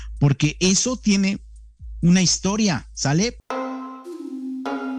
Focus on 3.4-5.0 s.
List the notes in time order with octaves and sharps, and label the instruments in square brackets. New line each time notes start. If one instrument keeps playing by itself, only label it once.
[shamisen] C4
[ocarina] F4
D#4
C#4
C4
[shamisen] C#3 C#4 [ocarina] C4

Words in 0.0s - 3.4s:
Porque eso tiene una historia, ¿sale?